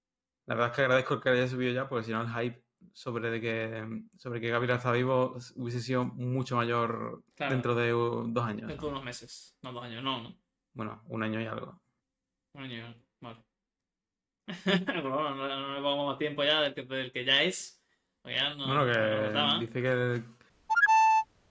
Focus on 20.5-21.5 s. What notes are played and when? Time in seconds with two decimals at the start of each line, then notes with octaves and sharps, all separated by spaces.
20.70 A5
20.76 F6
20.82 G#6
20.88 A5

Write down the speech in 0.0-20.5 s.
La verdad es que agradezco que haya subido ya, porque si no el hype sobre de que sobre que Gabriel está vivo hubiese sido mucho mayor Claro. dentro de dos años. Dentro de unos meses. No, dos años, no, no. Bueno, un año y algo. Un año, y algo. vale. Bueno, no, no le pongamos más tiempo ya del que, del que ya es. Porque ya no, bueno, no que dice que,